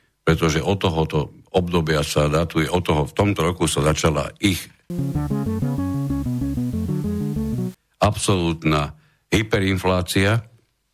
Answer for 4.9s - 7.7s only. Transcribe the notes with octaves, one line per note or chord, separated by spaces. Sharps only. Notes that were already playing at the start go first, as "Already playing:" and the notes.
Already playing: F3
C#3
D2 D3
C#3 G#3
F#2 A3
C#3 B3
F#2 C#4
C#3
C#2 C#4
B2 B3
C#2 C#4
B2 B3
F2 A3
D3 F#3
F2 G#3
D3
C#2 A3
B2
F#3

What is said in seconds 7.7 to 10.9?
absolútna hyperinflácia,